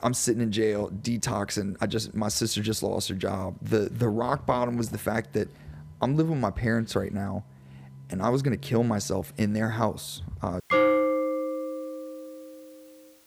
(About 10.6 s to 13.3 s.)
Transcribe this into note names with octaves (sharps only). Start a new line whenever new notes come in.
D#4 C5 D6 C7